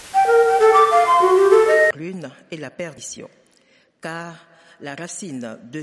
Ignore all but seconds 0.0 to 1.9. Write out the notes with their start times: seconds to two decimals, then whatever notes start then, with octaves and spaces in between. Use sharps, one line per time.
0.14 G5
0.27 A#4
0.47 G5
0.60 A4
0.74 D6
0.91 F5
1.07 C6
1.22 F#4
1.36 G4
1.51 A4
1.68 D#5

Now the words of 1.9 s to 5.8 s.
ruine et la perdition. Car la racine de